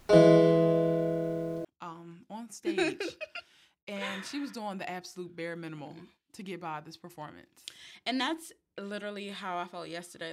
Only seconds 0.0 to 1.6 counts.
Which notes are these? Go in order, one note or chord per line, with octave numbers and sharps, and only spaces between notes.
E3 G#3